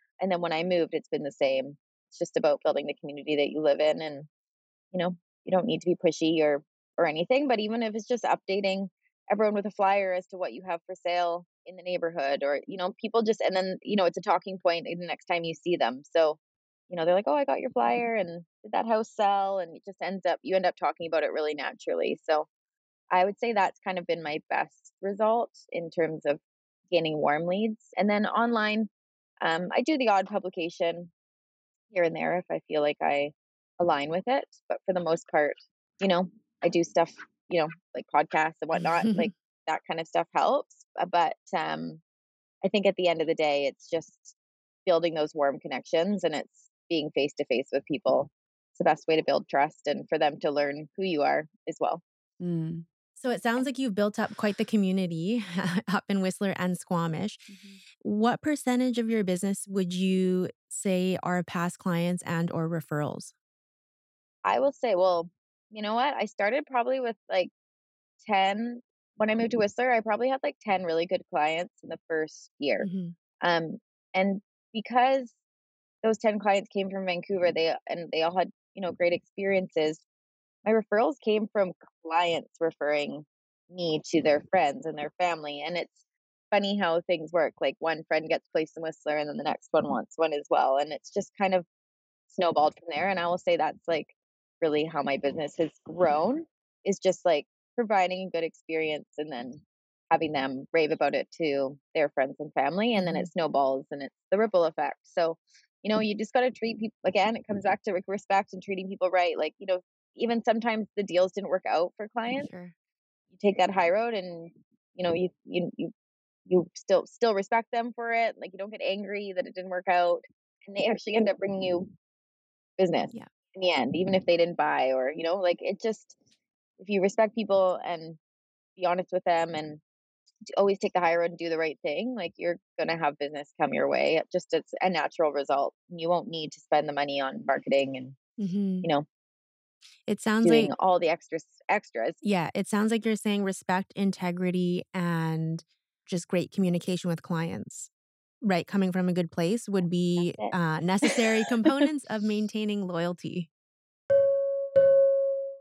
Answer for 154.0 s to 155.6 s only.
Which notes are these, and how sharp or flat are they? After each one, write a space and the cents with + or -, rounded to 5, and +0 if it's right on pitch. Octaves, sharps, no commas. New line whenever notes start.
C#5 -5
C#5 -25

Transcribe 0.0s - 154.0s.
and then when I moved, it's been the same. It's just about building the community that you live in, and you know you don't need to be pushy or or anything. But even if it's just updating everyone with a flyer as to what you have for sale in the neighborhood, or you know people just and then you know it's a talking point the next time you see them. So you know they're like, oh, I got your flyer, and did that house sell? And it just ends up you end up talking about it really naturally. So I would say that's kind of been my best result in terms of gaining warm leads. And then online, um, I do the odd publication here and there if I feel like I align with it. But for the most part, you know, I do stuff, you know, like podcasts and whatnot. like that kind of stuff helps. Uh, but um, I think at the end of the day, it's just building those warm connections and it's being face to face with people. It's the best way to build trust and for them to learn who you are as well. Mm. So it sounds like you've built up quite the community up in Whistler and Squamish. Mm-hmm. What percentage of your business would you say are past clients and or referrals? I will say, well, you know what? I started probably with like 10 when I moved to Whistler, I probably had like 10 really good clients in the first year. Mm-hmm. Um, and because those 10 clients came from Vancouver, they and they all had, you know, great experiences my referrals came from clients referring me to their friends and their family. And it's funny how things work. Like one friend gets placed in Whistler and then the next one wants one as well. And it's just kind of snowballed from there. And I will say that's like really how my business has grown is just like providing a good experience and then having them rave about it to their friends and family. And then it mm-hmm. snowballs and it's the ripple effect. So, you know, you just got to treat people again, it comes back to respect and treating people right. Like, you know, even sometimes the deals didn't work out for clients. Sure. You take that high road and you know, you you you you still still respect them for it. Like you don't get angry that it didn't work out and they actually end up bringing you business yeah. in the end, even if they didn't buy or, you know, like it just if you respect people and be honest with them and always take the high road and do the right thing, like you're gonna have business come your way. Just it's a natural result. You won't need to spend the money on marketing and mm-hmm. you know it sounds like all the extras extras. Yeah, it sounds like you're saying respect, integrity, and just great communication with clients. Right, coming from a good place would be uh, necessary components of maintaining loyalty.